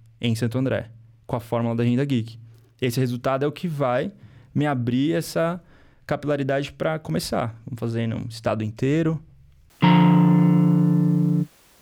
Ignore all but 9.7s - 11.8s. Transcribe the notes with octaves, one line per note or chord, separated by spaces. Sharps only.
D3 F3 A#5